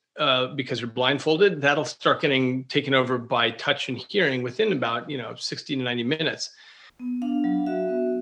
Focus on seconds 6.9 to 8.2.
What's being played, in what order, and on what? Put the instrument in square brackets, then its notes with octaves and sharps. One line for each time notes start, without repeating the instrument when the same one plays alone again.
[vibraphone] B3
D4 F5
F#3
F#4 E5
B3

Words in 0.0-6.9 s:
uh, because you're blindfolded, that'll start getting taken over by touch and hearing within about you know 60 to 90 minutes.